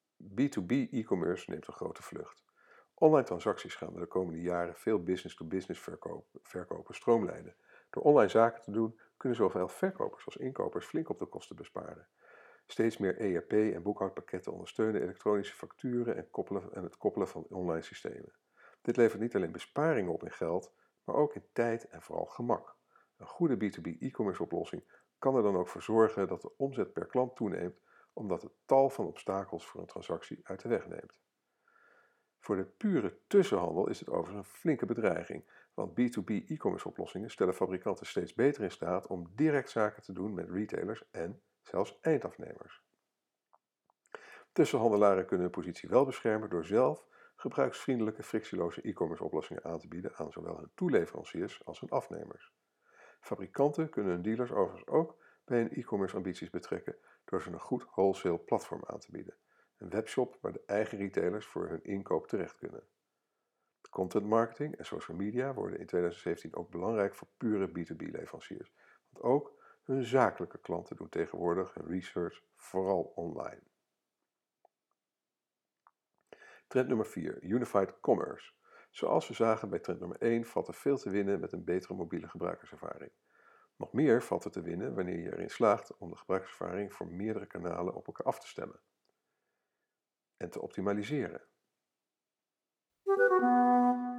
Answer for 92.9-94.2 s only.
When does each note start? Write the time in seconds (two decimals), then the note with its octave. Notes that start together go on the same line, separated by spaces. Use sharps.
93.07 G4
93.18 B4
93.29 F#4
93.41 B3